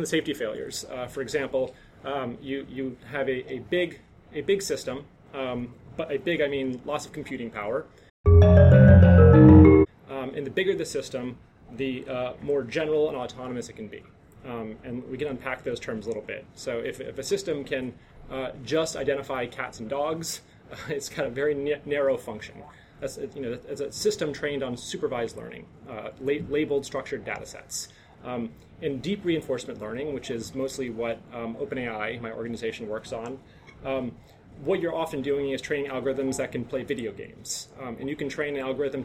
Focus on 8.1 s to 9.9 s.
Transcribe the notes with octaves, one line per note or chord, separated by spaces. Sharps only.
F2 G#4
F2 D#5
C3 D5
G3 C5
F2 D5
F2 C5
C3 A#4
G3 D#4
F2 F4
G4